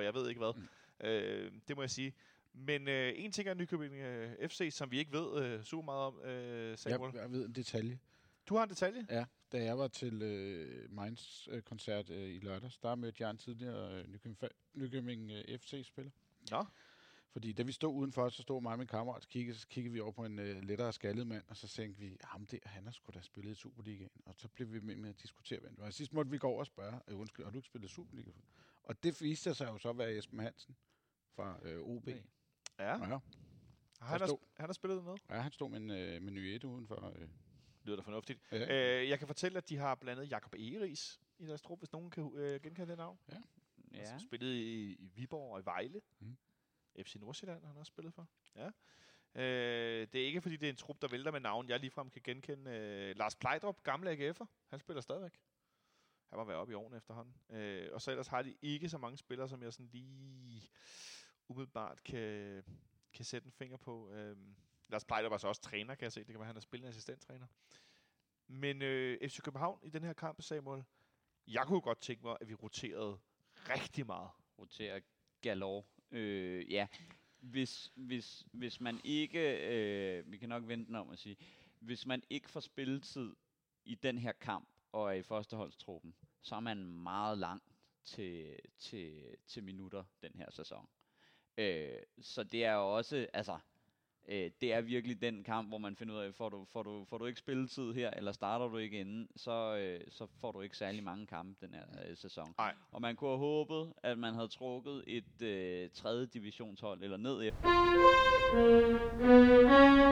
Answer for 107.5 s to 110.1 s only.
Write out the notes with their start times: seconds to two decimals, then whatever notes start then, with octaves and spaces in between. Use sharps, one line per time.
107.65 F4
108.00 C5
108.54 A#3
109.23 B3
109.71 C#4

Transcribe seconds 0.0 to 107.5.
jeg ved ikke hvad. Mm. Øh, det må jeg sige. Men øh, en ting er Nykøbing øh, FC, som vi ikke ved øh, super meget om, øh, Samuel. Jeg, jeg ved en detalje. Du har en detalje? Ja, da jeg var til øh, Mainz øh, koncert øh, i lørdags, der mødte jeg en tidligere øh, Nykøbing, Nykøbing øh, FC-spiller. Nå, Fordi da vi stod udenfor, så stod mig og min kammerat, så kiggede, så kiggede vi over på en øh, lettere skaldet mand, og så tænkte vi, ham der, han har sgu da spillet i Superligaen. Og så blev vi med, med at diskutere, hvem det var. Og sidst måtte vi gå over og spørge, øh, undskyld, har du ikke spillet Superliga? Og det viste sig jo så at være Esben Hansen fra øh, OB. Okay. ja. Ja. Han har, stod- han har spillet noget. ja, han stod med en øh, menu 1 udenfor. Øh. Lyder da fornuftigt. Ja. Øh, jeg kan fortælle, at de har blandt andet Jakob Egeris i deres trup, hvis nogen kan øh, genkende det navn. Ja. Ja. Som spillede i, i Viborg og i Vejle. Mm. FC Nordsjælland har han også spillet for. Ja. Øh, det er ikke, fordi det er en trup, der vælter med navn. Jeg ligefrem kan genkende øh, Lars Plejdrup, gamle AGF'er. Han spiller stadigvæk. Han var være oppe i årene efterhånden. Øh, og så ellers har de ikke så mange spillere, som jeg sådan lige umiddelbart kan, kan sætte en finger på. Øh, Lars Plejdrup er så også træner, kan jeg se. Det kan være, han er spillende assistenttræner. Men øh, FC København i den her kamp, Samuel, jeg kunne godt tænke mig, at vi roterede rigtig meget. Roterer galore. Øh, ja, hvis, hvis, hvis man ikke, øh, vi kan nok vente om at sige, hvis man ikke får spilletid i den her kamp og er i førsteholdstruppen, så er man meget langt til, til, til minutter den her sæson. Øh, så det er jo også, altså, øh, det er virkelig den kamp, hvor man finder ud af, får du, får du, får du ikke spilletid her, eller starter du ikke inden, så, øh, så får du ikke særlig mange kampe den her øh, sæson. Nej. Og man kunne have håbet, at man havde trukket et øh, tredje divisionshold eller ned